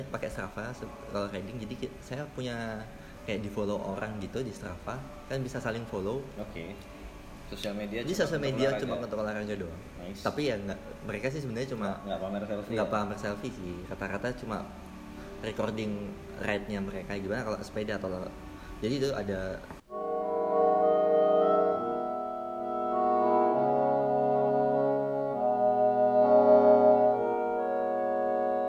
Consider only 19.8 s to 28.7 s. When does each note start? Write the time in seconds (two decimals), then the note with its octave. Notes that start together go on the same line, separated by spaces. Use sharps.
19.90 F#2 D#3 G#3 F#4
20.20 E4
20.50 F#4
20.81 D#5
21.10 D#5
21.40 E5
21.70 A#2 G#3 B3
22.61 E5
22.91 F#4
23.21 E4
23.51 C#3 G#3 B3 C#4
23.95 B3
24.31 C#4
24.41 B3
24.71 C#4
25.01 C#4
25.30 B2 G#3 B3
26.21 C#4
27.12 A#2 G#3 B3 A#4
27.57 C#5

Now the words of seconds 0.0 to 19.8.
pakai Strava kalau riding jadi saya punya kayak di follow orang gitu di Strava kan bisa saling follow Oke. Sosial media. jadi sosial media olahraga. cuma untuk olahraga doang Nice. tapi ya nggak mereka sih sebenarnya cuma Nggak- pamer selfie. nggak ya? pamer selfie sih kata-kata cuma recording ride-nya mereka gimana kalau sepeda atau jadi itu ada